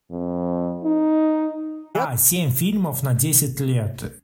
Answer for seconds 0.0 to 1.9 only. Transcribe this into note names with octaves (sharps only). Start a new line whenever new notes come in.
F2
D#4